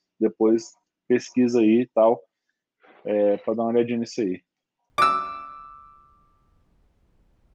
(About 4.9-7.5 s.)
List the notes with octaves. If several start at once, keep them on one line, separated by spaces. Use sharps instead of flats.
D6 E6